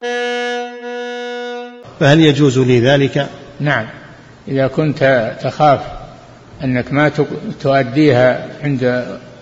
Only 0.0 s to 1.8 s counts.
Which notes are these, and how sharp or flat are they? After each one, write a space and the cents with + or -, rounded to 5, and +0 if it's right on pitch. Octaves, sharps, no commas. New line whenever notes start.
B3 -30
B3 -30